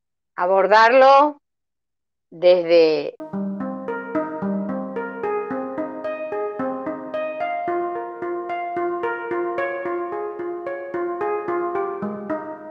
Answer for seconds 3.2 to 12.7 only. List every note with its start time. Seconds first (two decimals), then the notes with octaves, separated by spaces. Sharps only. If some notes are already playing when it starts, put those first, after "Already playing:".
Already playing: D#4
3.33 G3
3.60 C4
3.88 A#4
4.15 D#4
4.42 G3
4.69 C4
4.96 A#4
5.23 G#4
5.51 C4
5.78 D#4
6.04 D#5
6.32 G#4
6.59 C4
6.86 D#4
7.14 D#5
7.40 F5
7.68 F4
7.95 A#4
8.22 F4
8.49 F5
8.77 F4
9.03 A#4
9.31 F4
9.58 C#5
9.86 F4
10.12 G#4
10.39 F4
10.67 C#5
10.94 F4
11.21 G#4
11.48 F4
11.75 G4
12.02 G#3
12.30 D#4